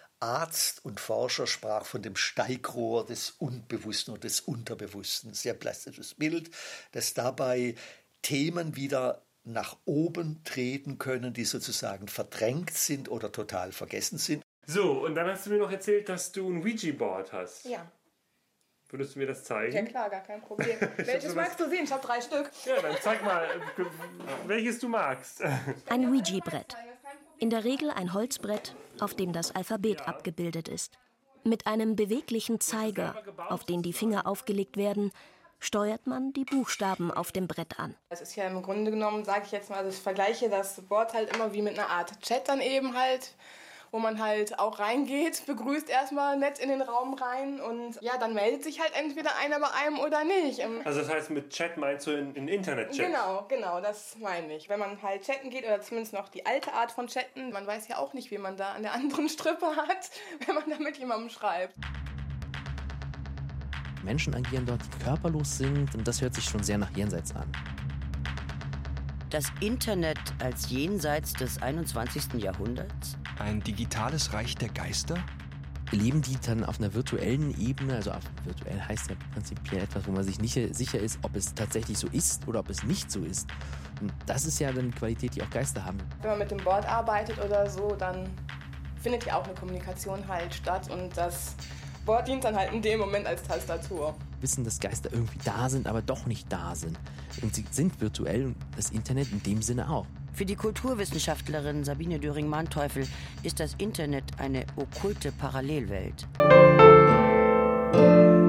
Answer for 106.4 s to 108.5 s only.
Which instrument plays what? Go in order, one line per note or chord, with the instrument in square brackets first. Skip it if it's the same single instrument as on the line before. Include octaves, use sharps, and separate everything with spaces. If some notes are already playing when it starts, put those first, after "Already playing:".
Already playing: [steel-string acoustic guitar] D3 F3 C4 [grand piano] D5
[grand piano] C5
A4
[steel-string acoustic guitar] E3 A3 C4
F3 A3 D4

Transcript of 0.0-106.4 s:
Arzt und Forscher, sprach von dem Steigrohr des Unbewussten und des Unterbewussten. Sehr plastisches Bild, dass dabei Themen wieder nach oben treten können, die sozusagen verdrängt sind oder total vergessen sind. So, und dann hast du mir noch erzählt, dass du ein Ouija-Board hast. Ja. Würdest du mir das zeigen? Ja klar, gar kein Problem. Welches magst du sehen? Ich habe drei Stück. Ja, dann zeig mal, äh, welches du magst. Ein Ouija-Brett. In der Regel ein Holzbrett, auf dem das Alphabet abgebildet ist. Mit einem beweglichen Zeiger, auf den die Finger aufgelegt werden, steuert man die Buchstaben auf dem Brett an. Es ist ja im Grunde genommen, sage ich jetzt mal, also ich vergleiche das Board halt immer wie mit einer Art Chat dann eben halt wo man halt auch reingeht, begrüßt erstmal nett in den Raum rein und ja, dann meldet sich halt entweder einer bei einem oder nicht. Ähm, also das heißt, mit Chat meinst du in, in Internet-Chat? Genau, genau, das meine ich. Wenn man halt chatten geht oder zumindest noch die alte Art von chatten, man weiß ja auch nicht, wie man da an der anderen Strippe hat, wenn man da mit jemandem schreibt. Menschen agieren dort, die körperlos sind und das hört sich schon sehr nach Jenseits an. Das Internet als jenseits des 21. Jahrhunderts? Ein digitales Reich der Geister? Leben die dann auf einer virtuellen Ebene, also virtuell heißt ja prinzipiell etwas, wo man sich nicht sicher ist, ob es tatsächlich so ist oder ob es nicht so ist. Und das ist ja dann die Qualität, die auch Geister haben. Wenn man mit dem Board arbeitet oder so, dann findet ja auch eine Kommunikation halt statt und das Board dient dann halt in dem Moment als Tastatur. Wissen, dass Geister irgendwie da sind, aber doch nicht da sind. Und sie sind virtuell und das Internet in dem Sinne auch. Für die Kulturwissenschaftlerin Sabine Döring-Manteuffel ist das Internet eine okkulte Parallelwelt.